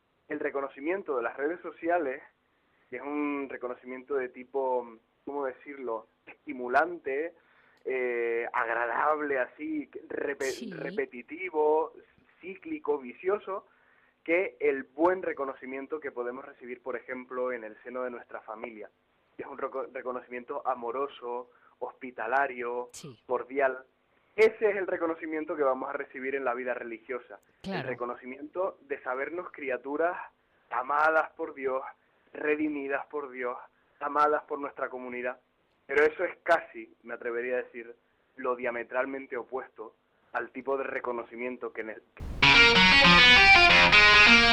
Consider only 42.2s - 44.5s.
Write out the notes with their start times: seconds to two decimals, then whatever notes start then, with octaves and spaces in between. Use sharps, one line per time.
42.43 C#3
42.54 A#3
42.75 F#3
42.91 C#4
43.04 F3
43.18 B3
43.36 G4
43.56 F4
43.70 F2
43.93 G#3
44.14 G#3
44.27 A#3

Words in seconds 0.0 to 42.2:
el reconocimiento de las redes sociales, que es un reconocimiento de tipo, ¿cómo decirlo?, estimulante, agradable, así, repetitivo, cíclico, vicioso, que el buen reconocimiento que podemos recibir, por ejemplo, en el seno de nuestra familia. Es un reconocimiento amoroso, hospitalario, cordial. Ese es el reconocimiento que vamos a recibir en la vida religiosa. El reconocimiento de sabernos criaturas amadas por Dios, redimidas por Dios, amadas por nuestra comunidad. Pero eso es casi, me atrevería a decir, lo diametralmente opuesto al tipo de reconocimiento que